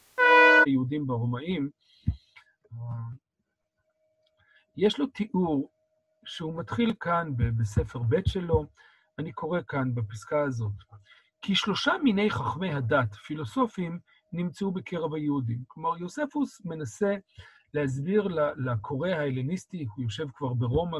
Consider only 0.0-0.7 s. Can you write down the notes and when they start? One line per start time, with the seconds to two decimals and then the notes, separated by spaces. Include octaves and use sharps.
0.19 D#4 A#4 B4 C#5 E5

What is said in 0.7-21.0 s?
היהודים ברומאים, יש לו תיאור שהוא מתחיל כאן בספר ב' שלו, אני קורא כאן בפסקה הזאת. כי שלושה מיני חכמי הדת, פילוסופים, נמצאו בקרב היהודים. כלומר, יוספוס מנסה להסביר לקורא ההלניסטי, הוא יושב כבר ברומא